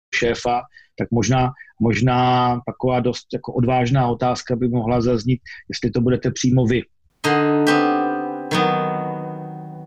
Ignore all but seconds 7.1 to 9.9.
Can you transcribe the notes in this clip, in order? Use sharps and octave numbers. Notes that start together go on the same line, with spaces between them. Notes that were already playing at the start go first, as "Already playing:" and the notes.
D3 D#4 D#5 C6
B3 C4 G4
D#3 F#3 B3